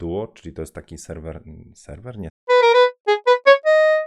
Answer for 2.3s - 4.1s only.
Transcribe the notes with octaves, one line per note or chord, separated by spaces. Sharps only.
B4
A#4
B4
G#4
B4
C#5
D#5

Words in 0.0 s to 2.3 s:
Duo, czyli to jest taki serwer, serwer? Nie